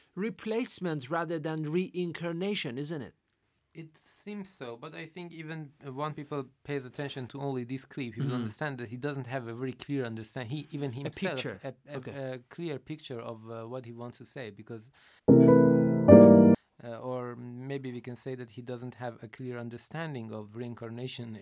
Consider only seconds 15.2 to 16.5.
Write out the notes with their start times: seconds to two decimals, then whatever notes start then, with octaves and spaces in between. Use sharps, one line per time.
15.28 C3 E3 A3 A#4
15.48 B4
16.08 G#2 E3 G3 A#3 D5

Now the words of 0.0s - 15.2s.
replacement rather than reincarnation, isn't it? It seems so, but I think even uh, when people pays attention to only this clip, he will mm-hmm. understand that he doesn't have a very clear understand. He even himself a, a, a, okay. a clear picture of uh, what he wants to say because